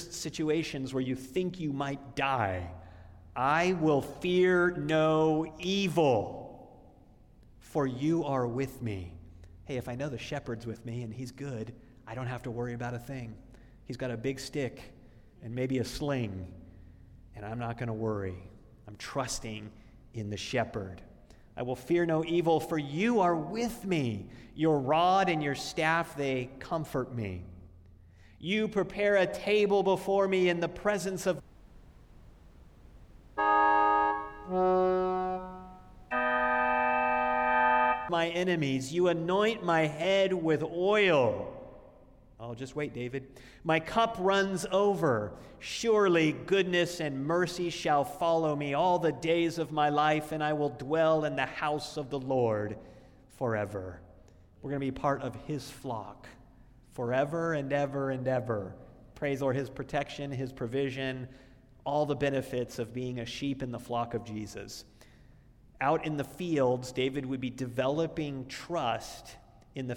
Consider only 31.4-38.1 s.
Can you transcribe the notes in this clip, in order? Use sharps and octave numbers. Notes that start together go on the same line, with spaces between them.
D#4 G#4 C#5
F#3
B3 D#5 G5 A5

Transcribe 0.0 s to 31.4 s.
situations where you think you might die, I will fear no evil, for you are with me. Hey, if I know the shepherd's with me and he's good, I don't have to worry about a thing. He's got a big stick and maybe a sling, and I'm not going to worry. I'm trusting in the shepherd. I will fear no evil, for you are with me. Your rod and your staff, they comfort me. You prepare a table before me in the presence of